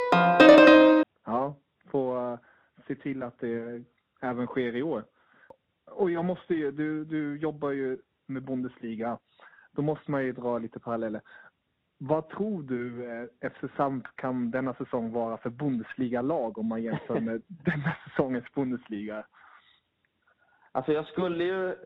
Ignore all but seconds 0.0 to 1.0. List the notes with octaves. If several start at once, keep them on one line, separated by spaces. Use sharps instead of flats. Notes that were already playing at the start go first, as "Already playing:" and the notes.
Already playing: B4
F3
D#4 C5
D5
C5
D#4